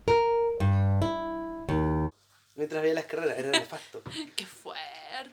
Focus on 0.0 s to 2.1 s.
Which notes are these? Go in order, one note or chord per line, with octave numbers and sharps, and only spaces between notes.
A#4
G2
E4
D#2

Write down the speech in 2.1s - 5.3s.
Mientras veía las carreras, era nefasto. Qué fuerte.